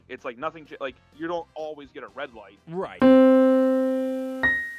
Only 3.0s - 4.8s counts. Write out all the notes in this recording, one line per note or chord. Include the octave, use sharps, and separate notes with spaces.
C4
A#6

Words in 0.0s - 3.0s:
It's like nothing. Like you don't always get a red light Right.